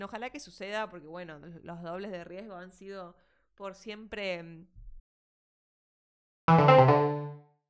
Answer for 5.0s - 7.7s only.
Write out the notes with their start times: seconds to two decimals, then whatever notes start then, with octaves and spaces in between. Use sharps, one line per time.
6.48 E3
6.58 D3
6.68 C4
6.78 C3
6.88 D3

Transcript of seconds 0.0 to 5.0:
Ojalá que suceda, porque bueno, los dobles de riesgo han sido por siempre,